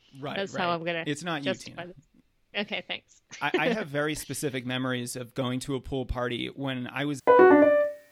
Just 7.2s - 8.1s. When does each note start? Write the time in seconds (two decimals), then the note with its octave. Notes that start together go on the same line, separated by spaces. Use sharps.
7.27 B4
7.39 F#4
7.50 D4
7.62 D5